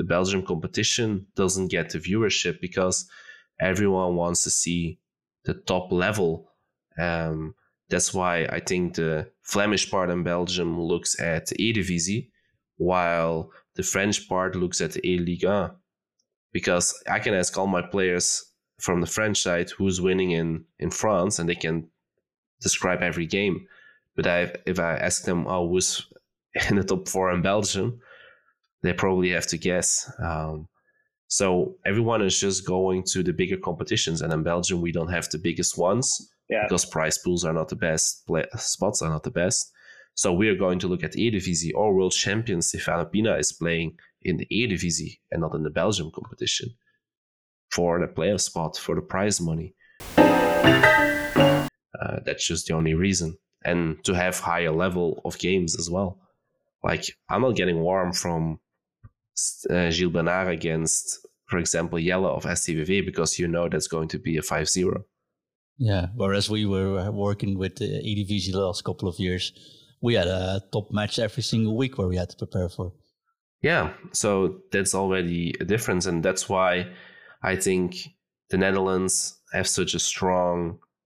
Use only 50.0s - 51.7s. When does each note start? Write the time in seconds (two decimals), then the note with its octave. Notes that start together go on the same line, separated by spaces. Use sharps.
50.17 F3 B3 C4 D4 D#4 G#4
50.64 C2 C3 E4 A6 F7
50.83 D#5 A5 G6 A#6 B6
50.98 D4
51.36 G1 D3 C#4 F7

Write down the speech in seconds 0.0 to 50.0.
Belgium competition doesn't get the viewership because everyone wants to see the top level. Um, that's why I think the Flemish part in Belgium looks at Eredivisie, while the French part looks at A Ligue 1. Because I can ask all my players from the French side who's winning in, in France and they can describe every game. But I, if I ask them, oh, who's in the top four in Belgium, they probably have to guess. Um, so everyone is just going to the bigger competitions, and in Belgium we don't have the biggest ones Yeah. because prize pools are not the best, play, spots are not the best. So we are going to look at Eredivisie. or world champion Stefano Pinna is playing in the Eredivisie and not in the Belgium competition for the player spot for the prize money.